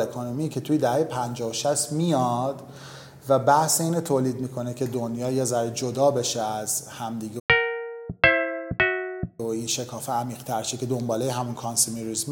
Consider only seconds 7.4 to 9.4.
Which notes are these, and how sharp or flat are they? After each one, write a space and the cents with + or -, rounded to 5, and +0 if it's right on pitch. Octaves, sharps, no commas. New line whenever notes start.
A#4 +0 F#5 +30
E4 +0 C5 +25 E5 +15
F#4 +0 E5 -30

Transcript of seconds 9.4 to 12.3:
و این شکاف عمیق ترشه که دنباله همون consumerism